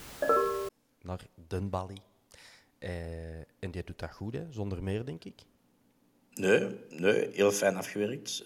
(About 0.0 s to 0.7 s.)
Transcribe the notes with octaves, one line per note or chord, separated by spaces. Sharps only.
D5
A#4
G4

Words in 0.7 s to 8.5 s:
naar Den Bali. Eh, en die doet dat goed, hè, zonder meer, denk ik. Nee, nee, heel fijn afgewerkt.